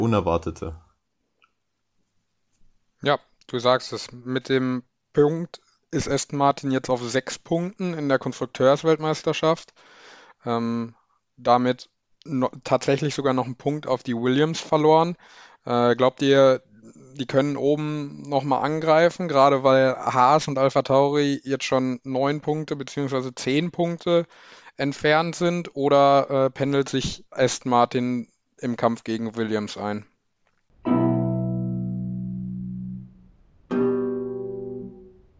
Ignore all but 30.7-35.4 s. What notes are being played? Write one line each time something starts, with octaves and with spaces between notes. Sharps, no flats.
B1 B3 E4 E5 B5
B2 G3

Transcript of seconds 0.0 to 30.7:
unerwartete. Ja, du sagst es. Mit dem Punkt ist Aston Martin jetzt auf sechs Punkten in der Konstrukteursweltmeisterschaft. Ähm, damit no tatsächlich sogar noch einen Punkt auf die Williams verloren. Äh, glaubt ihr, die können oben nochmal angreifen, gerade weil Haas und Alpha Tauri jetzt schon neun Punkte beziehungsweise zehn Punkte entfernt sind oder äh, pendelt sich Aston Martin im Kampf gegen Williams ein?